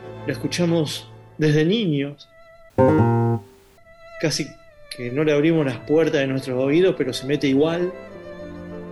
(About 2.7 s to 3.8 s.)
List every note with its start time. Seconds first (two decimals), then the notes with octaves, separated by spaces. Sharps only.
2.78 C3
2.88 D#3
2.98 A#2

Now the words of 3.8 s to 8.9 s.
casi que no le abrimos las puertas de nuestros oídos, pero se mete igual